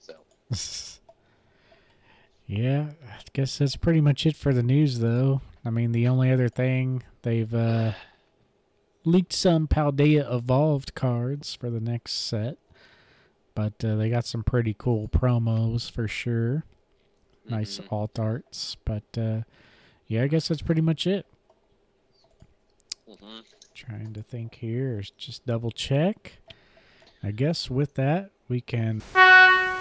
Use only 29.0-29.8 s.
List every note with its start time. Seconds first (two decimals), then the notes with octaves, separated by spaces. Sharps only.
29.17 F#4